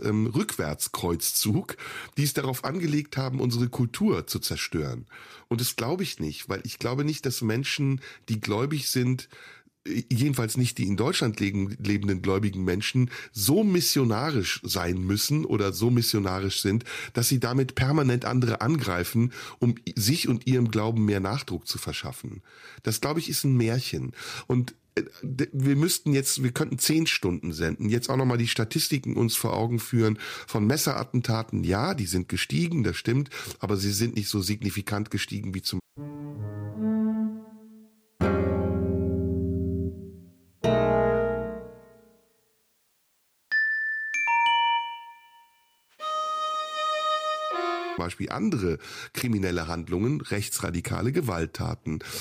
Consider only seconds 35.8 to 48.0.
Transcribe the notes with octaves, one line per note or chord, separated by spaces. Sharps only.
D3
G#2
A3
F2 G#2 G3 G#3 C#4
B1 G#3 A3 A#4
A6
D7
A#5
F#7
D#5 D#6
F4 F#4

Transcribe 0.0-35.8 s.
ähm, Rückwärtskreuzzug, die es darauf angelegt haben, unsere Kultur zu zerstören. Und das glaube ich nicht, weil ich glaube nicht, dass Menschen, die gläubig sind, jedenfalls nicht die in Deutschland lebenden gläubigen Menschen, so missionarisch sein müssen oder so missionarisch sind, dass sie damit permanent andere angreifen, um sich und ihrem Glauben mehr Nachdruck zu verschaffen. Das, glaube ich, ist ein Märchen. Und wir müssten jetzt, wir könnten zehn Stunden senden, jetzt auch nochmal die Statistiken uns vor Augen führen von Messerattentaten. Ja, die sind gestiegen, das stimmt, aber sie sind nicht so signifikant gestiegen wie zum